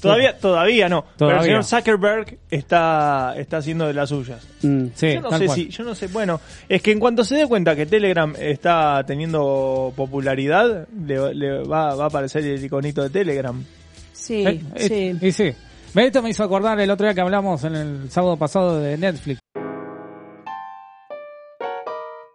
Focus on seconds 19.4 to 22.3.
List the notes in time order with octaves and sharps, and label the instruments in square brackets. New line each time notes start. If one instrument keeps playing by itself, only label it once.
[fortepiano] G#2 C3 E3 G#3
G5 A5 C6
D5
A#4 C#5 F#5 A5
A#4 D#5 B5 D6